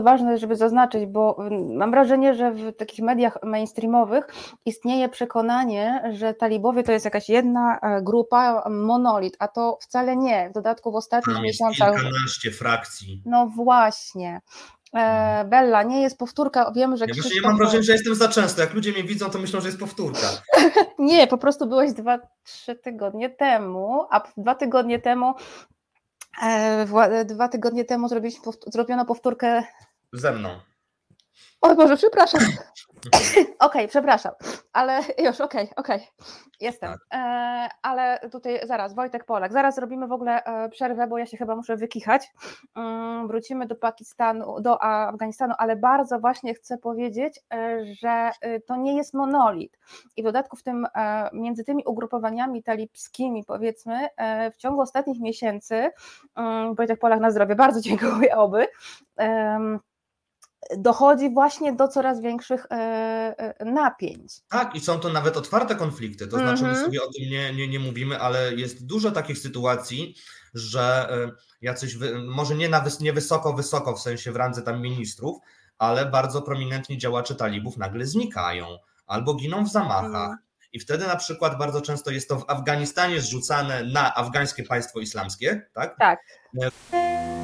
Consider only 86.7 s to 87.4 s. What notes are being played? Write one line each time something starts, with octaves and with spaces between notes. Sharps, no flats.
E2 E3 F4